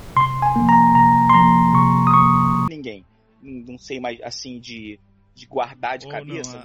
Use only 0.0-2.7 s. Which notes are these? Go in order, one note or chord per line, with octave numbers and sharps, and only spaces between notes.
C3 C6
G#5
F3 A#3
A#5
C3 A#5
C6
F3 A#3 A#5
C3 C#6
D#6
F3 A#3 C#6
C3